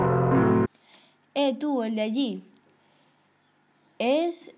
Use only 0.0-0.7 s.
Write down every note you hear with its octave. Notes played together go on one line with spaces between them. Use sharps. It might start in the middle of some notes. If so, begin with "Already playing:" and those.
Already playing: F1 F2 C3 F3 F#4
A2 F#3 C4